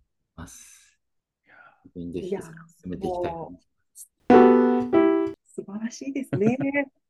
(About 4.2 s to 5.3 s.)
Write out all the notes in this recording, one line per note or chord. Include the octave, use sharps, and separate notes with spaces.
B3 F#4 G4 A4
E4 G4